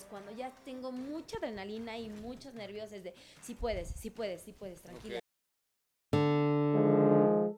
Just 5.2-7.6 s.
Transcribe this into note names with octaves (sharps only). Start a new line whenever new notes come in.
D3
D#3 F3 G#3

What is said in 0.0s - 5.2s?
Cuando ya tengo mucha adrenalina y muchos nervios, es de, sí puedes, sí puedes, sí puedes, tranquila.